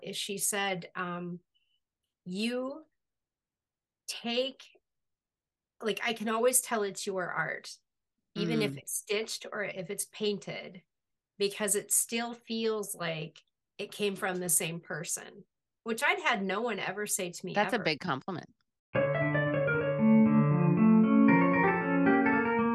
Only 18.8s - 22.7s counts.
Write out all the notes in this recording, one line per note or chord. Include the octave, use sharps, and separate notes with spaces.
D3 C#5
E5
D3
D5
D3
C#5
A#4
D3
C#5
A3
D3
F3
A3
C#4
F3 A#4
C#5
F3 A#4
G4
A4
C#4
A#3 G4
A4
A#3
A#4
A#3